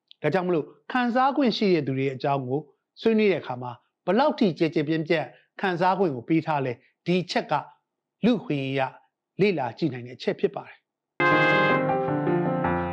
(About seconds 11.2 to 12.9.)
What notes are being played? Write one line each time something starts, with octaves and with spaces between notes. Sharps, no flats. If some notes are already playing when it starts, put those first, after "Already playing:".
Already playing: D3 F4 G#4 C5
D#3
G3
C4
G4
D3
F3
C4
F2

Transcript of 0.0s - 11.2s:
ဒါကြောင့်မလို့ခံစား권ရှိတဲ့သူတွေရဲ့အကြောင်းကို ဆွေးနွေးတဲ့အခါမှာဘလောက်ထိကြည်ကြည်ပြင်းပြင်း ခံစား권ကိုပေးထားလဲ ဒီချက်ကလူခွင့်ရလေ့လာကြည့်နိုင်တဲ့အချက်ဖြစ်ပါတယ်